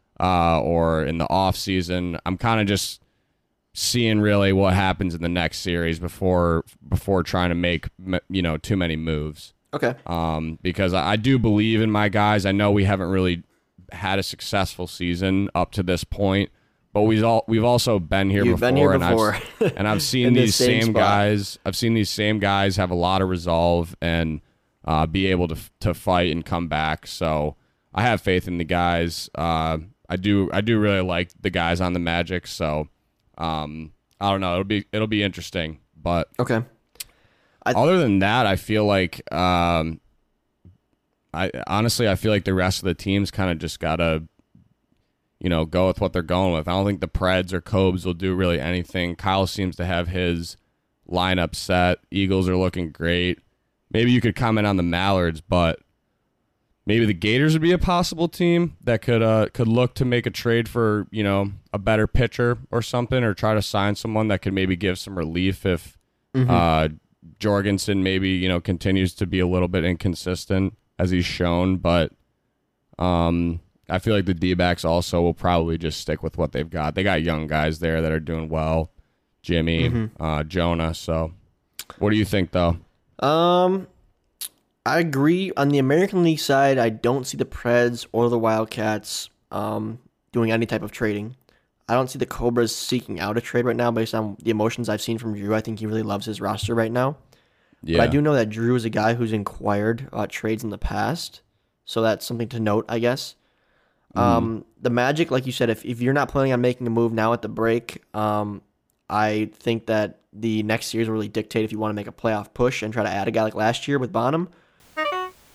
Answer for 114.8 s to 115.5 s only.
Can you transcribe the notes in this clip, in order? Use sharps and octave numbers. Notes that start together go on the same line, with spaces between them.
D#4
D5
F#4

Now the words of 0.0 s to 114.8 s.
uh, or in the off season. I'm kind of just seeing really what happens in the next series before before trying to make you know too many moves. Okay. Um, because I, I do believe in my guys. I know we haven't really had a successful season up to this point, but we've all we've also been here You've before, been here and before. I've and I've seen these same same, guys. I've seen these same guys have a lot of resolve and uh, be able to to fight and come back. So I have faith in the guys. Uh, I do I do really like the guys on the Magic. So um, I don't know. It'll be it'll be interesting, but Okay. other than that, I feel like um, I honestly I feel like the rest of the teams kind of just gotta you know go with what they're going with. I don't think the Preds or Cobes will do really anything. Kyle seems to have his lineup set. Eagles are looking great. Maybe you could comment on the Mallards, but maybe the Gators would be a possible team that could uh, could look to make a trade for you know a better pitcher or something, or try to sign someone that could maybe give some relief if uh, Jorgensen maybe you know continues to be a little bit inconsistent as he's shown, but um, I feel like the D backs also will probably just stick with what they've got. They got young guys there that are doing well, Jimmy, uh, Jonah. So, what do you think though? Um, I agree. On the American League side, I don't see the Preds or the Wildcats um, doing any type of trading. I don't see the Cobras seeking out a trade right now based on the emotions I've seen from Drew. I think he really loves his roster right now. Yeah, But I do know that Drew is a guy who's inquired about trades in the past. So that's something to note, I guess. Um, the Magic, like you said, if, if you're not planning on making a move now at the break, um, I think that the next series will really dictate if you want to make a playoff push and try to add a guy like last year with Bonham,